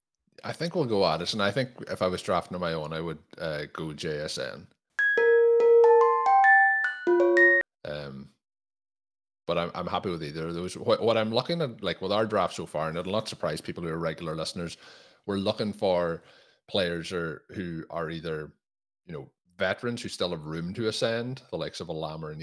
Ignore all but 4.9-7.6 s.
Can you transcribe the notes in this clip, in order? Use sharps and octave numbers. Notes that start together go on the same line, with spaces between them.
G#6
A#4
A#4
A5
C6
G5
A6
F#6
F4
C#5
A#6